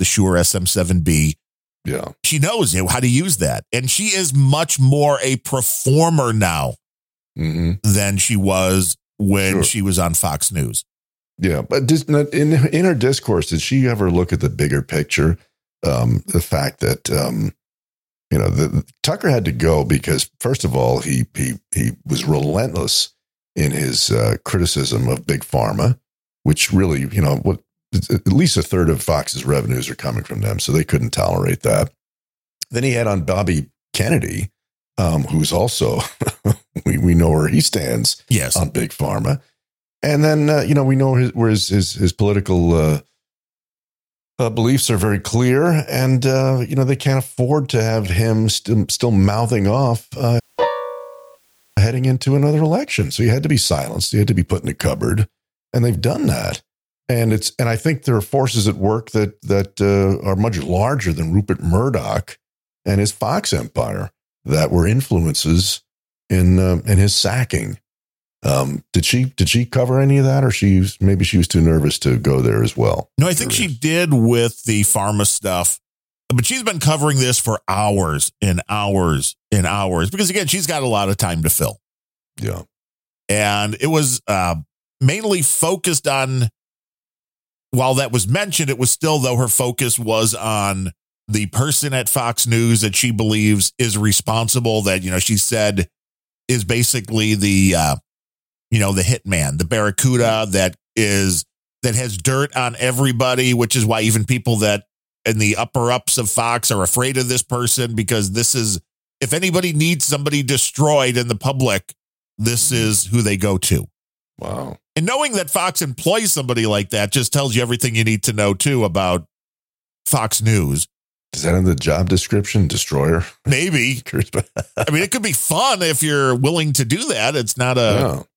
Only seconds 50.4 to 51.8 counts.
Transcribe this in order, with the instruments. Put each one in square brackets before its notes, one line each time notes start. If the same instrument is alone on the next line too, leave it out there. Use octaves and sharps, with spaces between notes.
[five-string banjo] B4 C#5 D5 A#5